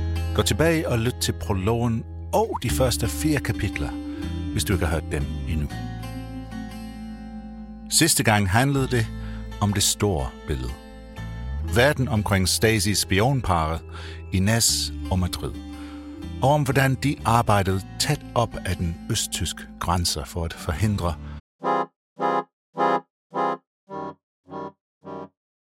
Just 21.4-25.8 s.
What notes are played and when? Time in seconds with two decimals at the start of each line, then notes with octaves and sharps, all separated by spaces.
21.62 E3 G3 C4 F4 G#4
22.19 E3 G3 C4 F4 G#4
22.76 E3 G3 C4 F4 G#4
23.33 E3 G3 C4 F4 G#4
23.89 F#2 D#3 G3
24.47 F#2 D#3 G3
25.04 F#2 D#3 G3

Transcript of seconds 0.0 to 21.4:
Gå tilbage og lyt til prologen og de første fire kapitler, hvis du ikke har hørt dem endnu. Sidste gang handlede det om det store billede. Verden omkring Stasi spionparet, Ines og Madrid. Og om hvordan de arbejdede tæt op af den østtyske grænse for at forhindre